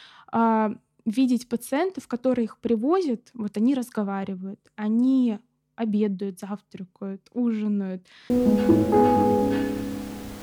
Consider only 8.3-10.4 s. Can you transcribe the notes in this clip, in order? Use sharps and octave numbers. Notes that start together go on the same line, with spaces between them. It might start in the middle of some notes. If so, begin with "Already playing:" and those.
Already playing: B3
G#3
A2
B3 G#4
G#2
C#4